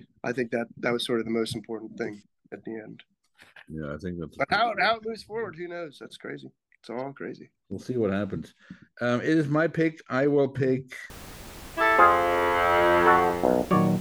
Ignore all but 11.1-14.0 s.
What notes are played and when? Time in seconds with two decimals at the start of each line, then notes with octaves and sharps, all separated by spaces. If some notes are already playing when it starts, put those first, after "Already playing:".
11.78 E4 G4 A4
11.99 F2 F4 G#4 C5
13.06 F#4 A4
13.43 B1
13.71 A#2 D#3 F#3 C#5 D5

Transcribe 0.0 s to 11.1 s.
I think that that was sort of the most important thing at the end. Yeah, I think that's. But how it, how it moves forward, who knows? That's crazy. It's all crazy. We'll see what happens. Um, it is my pick. I will pick.